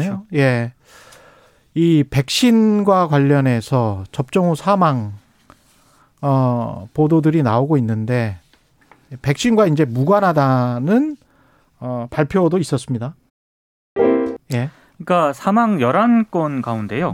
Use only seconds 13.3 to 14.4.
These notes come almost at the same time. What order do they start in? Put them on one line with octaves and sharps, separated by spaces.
G4 A#3 E4 C4